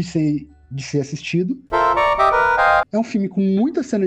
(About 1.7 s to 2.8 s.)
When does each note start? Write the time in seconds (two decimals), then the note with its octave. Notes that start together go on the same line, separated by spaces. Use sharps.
1.72 F4 A4 A#4 C5 E5
1.96 D5 A#5 C#6
2.19 G4 D#5 E5 D6
2.32 A#4 B4
2.58 C5 D#5 F5 G5 G#5